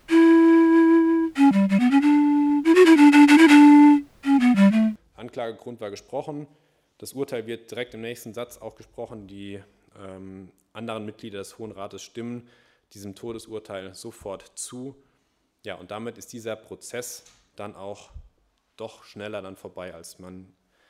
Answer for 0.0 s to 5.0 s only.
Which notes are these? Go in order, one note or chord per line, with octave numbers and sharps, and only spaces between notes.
E4
C#4
G3
G3
B3
C#4
D4
E4
F#4
E4
D4
D4
D4
E4
D4
C#4
B3
G3
A3